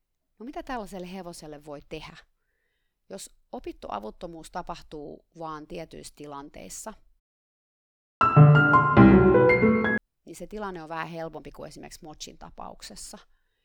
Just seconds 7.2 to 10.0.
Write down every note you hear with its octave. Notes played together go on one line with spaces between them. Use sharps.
E6
D3
F6
C6
C2
F#3
B4
C7
A3
G#6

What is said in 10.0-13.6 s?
niin se tilanne on vähän helpompi kuin esimerkiksi mochin tapauksessa.